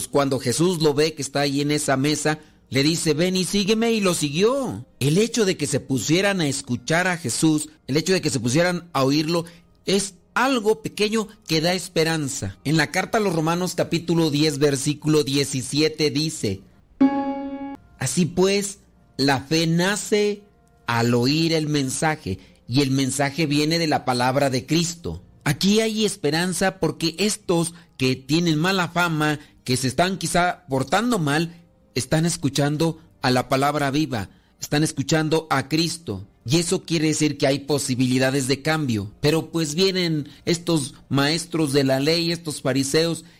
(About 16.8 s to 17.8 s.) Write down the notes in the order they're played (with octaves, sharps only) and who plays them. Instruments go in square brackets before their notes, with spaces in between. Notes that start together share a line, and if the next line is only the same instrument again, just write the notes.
[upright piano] C#4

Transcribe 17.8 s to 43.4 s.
así pues, la fe nace al oír el mensaje y el mensaje viene de la palabra de Cristo. Aquí hay esperanza porque estos que tienen mala fama, que se están quizá portando mal, están escuchando a la palabra viva, están escuchando a Cristo. Y eso quiere decir que hay posibilidades de cambio. Pero pues vienen estos maestros de la ley, estos fariseos,